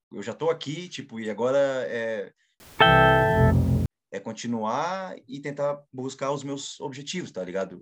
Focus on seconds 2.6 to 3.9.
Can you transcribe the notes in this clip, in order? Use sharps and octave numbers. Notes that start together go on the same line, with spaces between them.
C2 E3 A4 E5 G5
F1 B1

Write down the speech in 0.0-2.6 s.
eu já tô aqui, tipo, e agora é